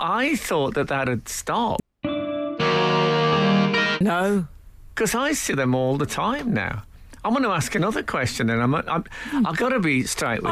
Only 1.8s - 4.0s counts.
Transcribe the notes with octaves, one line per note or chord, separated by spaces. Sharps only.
D4 E4 D6
D#2 F#3 A#3
G3 G#4
G#3 A#4 D#5 B5 F6